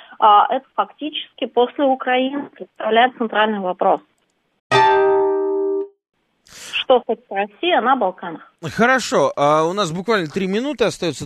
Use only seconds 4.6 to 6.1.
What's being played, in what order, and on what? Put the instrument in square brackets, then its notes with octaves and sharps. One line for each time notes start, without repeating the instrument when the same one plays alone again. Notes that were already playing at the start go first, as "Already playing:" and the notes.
[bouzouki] D#4 G4 A5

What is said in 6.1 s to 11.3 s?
что хоть Россия на Балканах. Хорошо, а у нас буквально три минуты остается